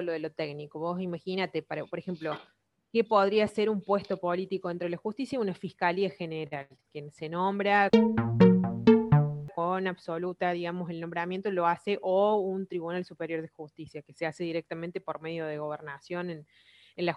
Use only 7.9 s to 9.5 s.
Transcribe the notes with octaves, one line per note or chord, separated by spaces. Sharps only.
A3 A#4
A#2
F#3 A#4
A#2
A#3 A4
D3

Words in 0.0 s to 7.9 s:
lo de lo técnico. Vos imagínate, para, por ejemplo, ¿qué podría ser un puesto político dentro de la justicia? Una fiscalía general, quien se nombra